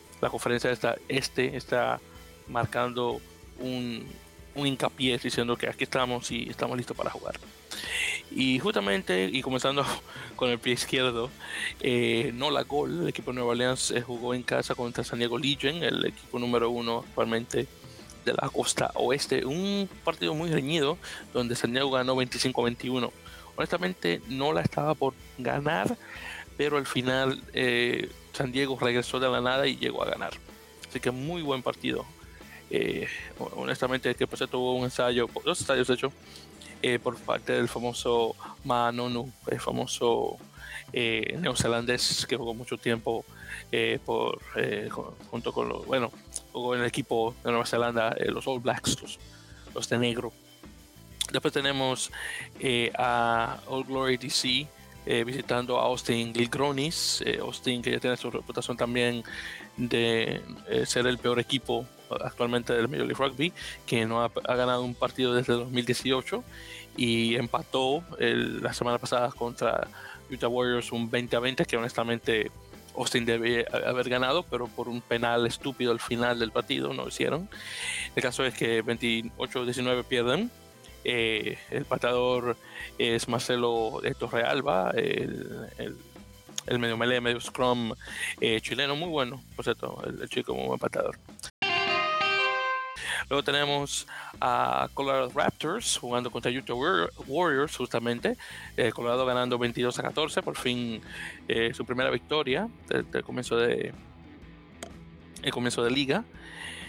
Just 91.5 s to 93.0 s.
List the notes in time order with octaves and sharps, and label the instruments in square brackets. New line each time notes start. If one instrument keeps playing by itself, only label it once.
[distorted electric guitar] G4
F4
G4
[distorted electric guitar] F4 [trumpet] D#5
[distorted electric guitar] G4
[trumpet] C5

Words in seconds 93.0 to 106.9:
Luego tenemos a Colorado Raptors jugando contra Utah Warriors, justamente. Eh, Colorado ganando 22 a 14, por fin eh, su primera victoria desde el comienzo de, el comienzo de liga.